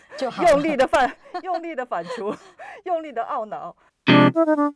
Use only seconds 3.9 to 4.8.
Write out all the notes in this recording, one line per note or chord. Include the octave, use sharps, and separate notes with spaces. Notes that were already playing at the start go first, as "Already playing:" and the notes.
C3 F3 G#3 D4
E4
D#4
D4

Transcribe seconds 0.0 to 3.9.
就用力的反，用力的反刍，用力的懊恼，